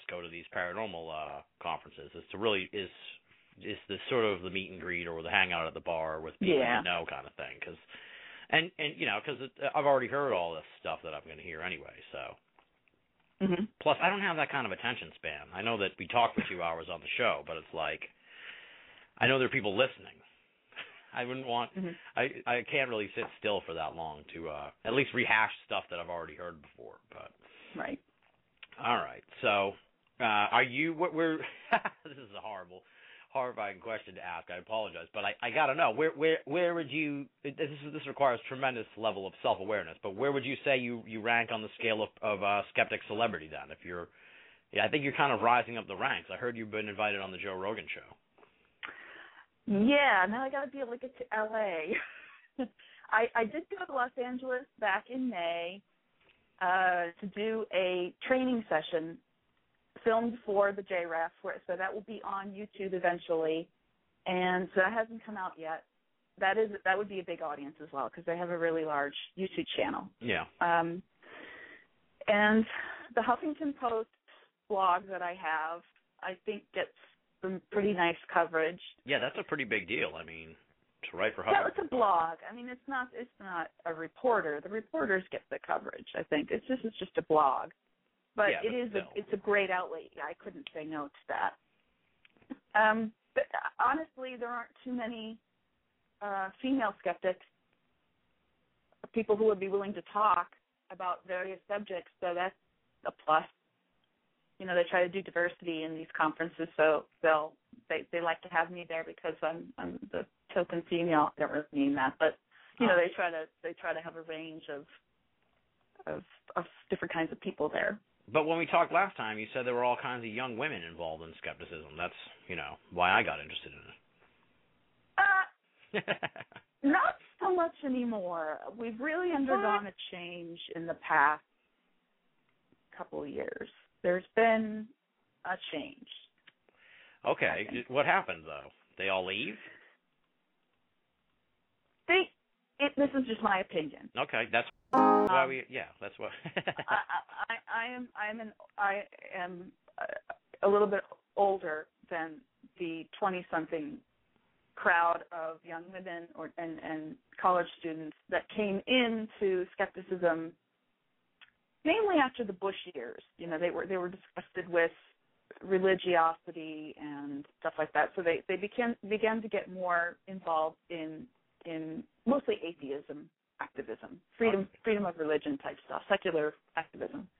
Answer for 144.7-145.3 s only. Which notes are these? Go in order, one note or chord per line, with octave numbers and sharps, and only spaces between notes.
G#3 C4 D#4 G#4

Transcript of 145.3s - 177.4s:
why Um, we. Yeah, that's why. I, I, I am, I am, an, I am a, little bit older than the twenty-something crowd of young women or and, and college students that came into skepticism mainly after the Bush years. You know, they were they were disgusted with religiosity and stuff like that. So they they began began to get more involved in in mostly atheism activism, freedom freedom of religion type stuff, secular activism.